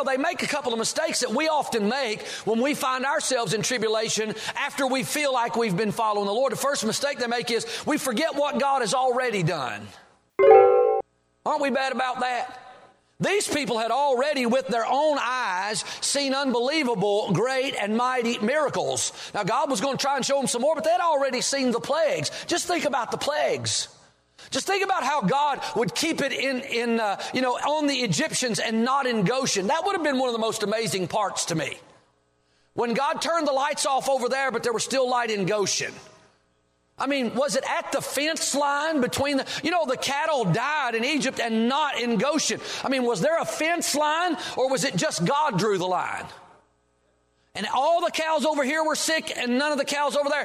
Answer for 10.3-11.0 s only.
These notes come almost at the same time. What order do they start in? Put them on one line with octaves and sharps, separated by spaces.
G4 C#5 A4 G5 B4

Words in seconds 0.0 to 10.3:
They make a couple of mistakes that we often make when we find ourselves in tribulation after we feel like we've been following the Lord. The first mistake they make is we forget what God has already done.